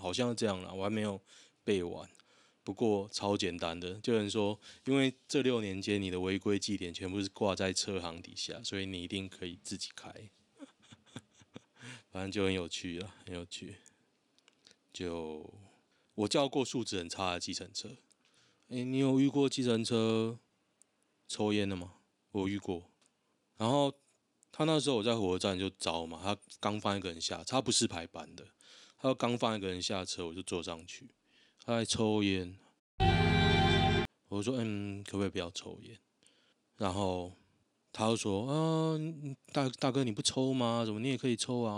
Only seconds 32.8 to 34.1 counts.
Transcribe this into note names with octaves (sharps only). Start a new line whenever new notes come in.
G1 E2 G#3 F4 G4